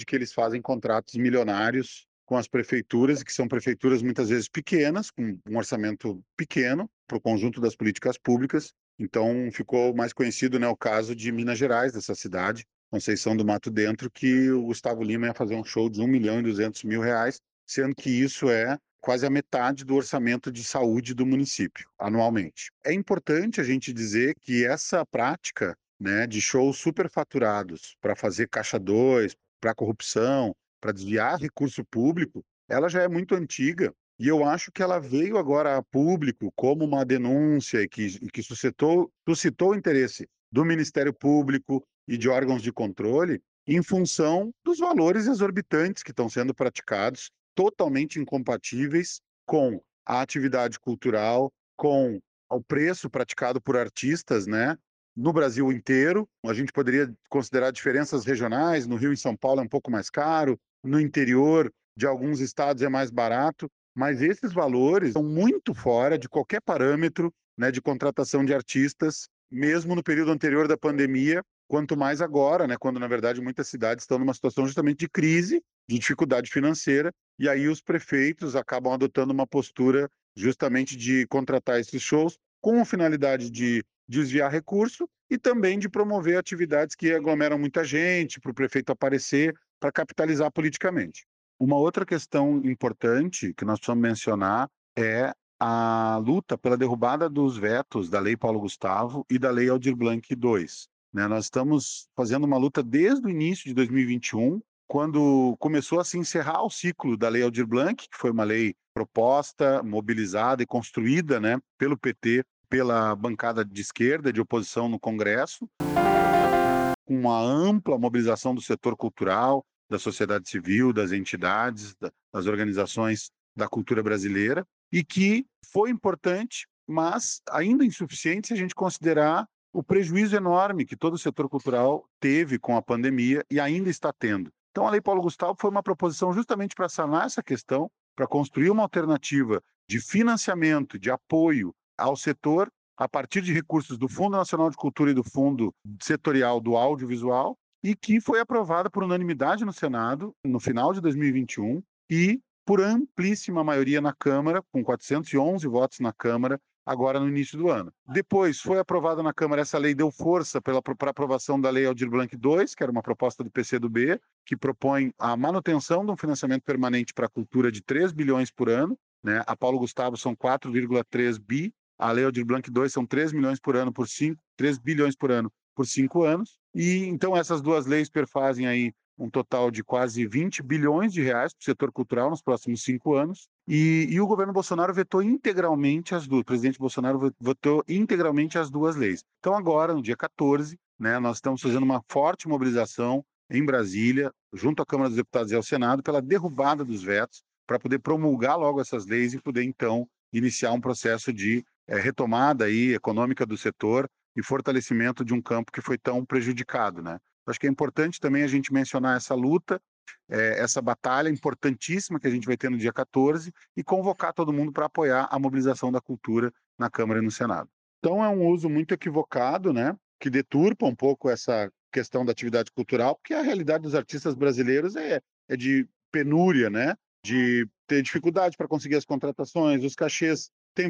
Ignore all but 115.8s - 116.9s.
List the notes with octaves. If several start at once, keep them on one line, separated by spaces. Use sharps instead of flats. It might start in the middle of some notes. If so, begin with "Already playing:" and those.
Already playing: F2 D3
G3 F4
G4
F2 F4
G4
F4
C4 G4
F4
C3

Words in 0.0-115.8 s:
de que eles fazem contratos milionários com as prefeituras, que são prefeituras muitas vezes pequenas, com um orçamento pequeno para o conjunto das políticas públicas. Então ficou mais conhecido né, o caso de Minas Gerais, dessa cidade, Conceição do Mato Dentro, que o Gustavo Lima ia fazer um show de 1 milhão e 200 mil reais, sendo que isso é quase a metade do orçamento de saúde do município anualmente. É importante a gente dizer que essa prática né, de shows superfaturados para fazer caixa 2, para corrupção, para desviar recurso público, ela já é muito antiga e eu acho que ela veio agora a público como uma denúncia e que, e que suscitou, suscitou interesse do Ministério Público e de órgãos de controle em função dos valores exorbitantes que estão sendo praticados totalmente incompatíveis com a atividade cultural, com o preço praticado por artistas, né? No Brasil inteiro, a gente poderia considerar diferenças regionais. No Rio e São Paulo é um pouco mais caro, no interior de alguns estados é mais barato, mas esses valores são muito fora de qualquer parâmetro né, de contratação de artistas, mesmo no período anterior da pandemia, quanto mais agora, né, quando na verdade muitas cidades estão numa situação justamente de crise de dificuldade financeira, e aí os prefeitos acabam adotando uma postura justamente de contratar esses shows com finalidade de desviar recurso e também de promover atividades que aglomeram muita gente, para o prefeito aparecer, para capitalizar politicamente. Uma outra questão importante que nós precisamos mencionar é a luta pela derrubada dos vetos da Lei Paulo Gustavo e da Lei Aldir Blanc II. Né? Nós estamos fazendo uma luta desde o início de 2021, quando começou a se encerrar o ciclo da Lei Aldir Blanc, que foi uma lei proposta, mobilizada e construída né, pelo PT, pela bancada de esquerda de oposição no Congresso,